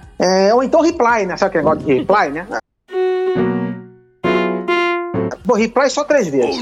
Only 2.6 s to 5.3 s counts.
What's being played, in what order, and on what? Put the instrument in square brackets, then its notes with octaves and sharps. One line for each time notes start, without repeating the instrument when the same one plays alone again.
[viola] F#4
[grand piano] B2 F#3 A#3
[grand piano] F#3 B3 E4 G#4 [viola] F4
[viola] F4
[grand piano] A2 F#3 A3 C4